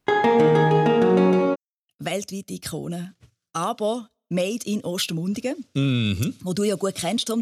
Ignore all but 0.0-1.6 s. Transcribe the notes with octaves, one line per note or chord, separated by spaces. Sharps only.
G#4
A#3
D#3
G#4
G#4
A#3
F#3
C#4
C#4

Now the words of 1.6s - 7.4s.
weltweite Ikone, aber made in Ostermundigen, Mhm. wo du ja gut kennst, Tom.